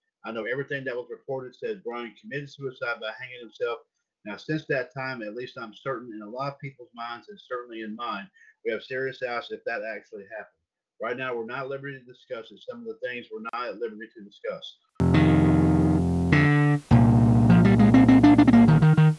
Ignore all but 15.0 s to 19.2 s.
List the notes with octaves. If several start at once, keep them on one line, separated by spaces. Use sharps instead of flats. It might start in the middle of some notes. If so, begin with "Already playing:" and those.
Already playing: F2 C3
D#3
D3
C2 A#2
F3
G3
G#3
C4
C4
D4
D4
C4
A#3
D#3
D#3
D#3